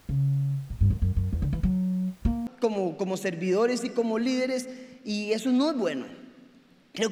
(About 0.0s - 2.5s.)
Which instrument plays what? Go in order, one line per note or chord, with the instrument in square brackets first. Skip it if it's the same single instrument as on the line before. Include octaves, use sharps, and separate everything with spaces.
[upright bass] C#3
A#2
G2
F#2
F#2
F#2
E2
D3
E3
F#3
A#3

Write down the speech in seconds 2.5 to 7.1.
como, como servidores y como líderes, y eso no es bueno. Creo